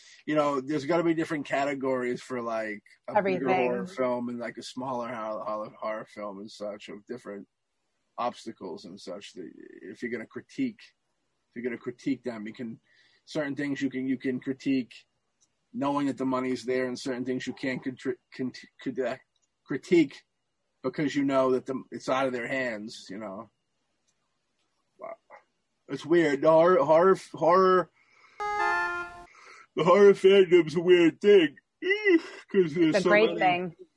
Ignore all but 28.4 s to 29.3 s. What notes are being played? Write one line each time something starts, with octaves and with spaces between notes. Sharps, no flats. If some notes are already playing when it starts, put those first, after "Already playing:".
Already playing: G#4
F4 A5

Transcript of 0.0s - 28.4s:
You know, there's got to be different categories for like a bigger Everything. horror film and like a smaller horror, horror film and such of different obstacles and such. That if you're going to critique, if you're going to critique them, you can certain things you can you can critique knowing that the money's there, and certain things you can't contri- cont- could, uh, critique because you know that the, it's out of their hands. You know. It's weird. The horror, horror, horror,